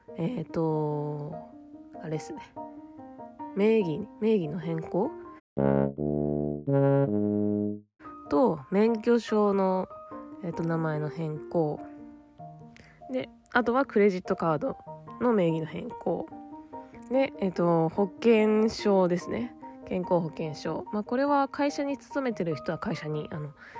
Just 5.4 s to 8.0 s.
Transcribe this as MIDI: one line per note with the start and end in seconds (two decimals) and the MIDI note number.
5.57 5.84 37
5.98 6.57 38
6.67 7.06 49
7.07 7.72 44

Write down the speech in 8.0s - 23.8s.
と、免許証の、えっ、と、名前の変更。で、あとはクレジットカードの名義の変更。で、えっ、と、保険証ですね。健康保険証。まあ、これは会社に勤めてる人は会社に、あの、